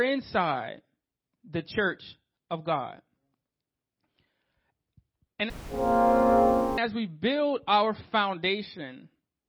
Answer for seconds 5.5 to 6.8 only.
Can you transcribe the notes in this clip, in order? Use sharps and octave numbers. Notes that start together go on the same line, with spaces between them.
A#3 C4 C#4 F4 G#4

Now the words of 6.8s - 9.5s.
as we build our foundation,